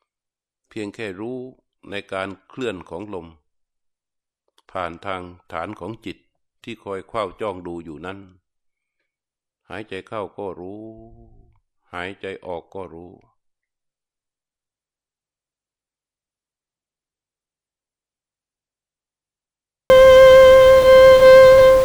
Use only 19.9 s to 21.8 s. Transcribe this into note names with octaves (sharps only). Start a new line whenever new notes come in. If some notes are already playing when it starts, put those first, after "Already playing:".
Already playing: C5
C5
C5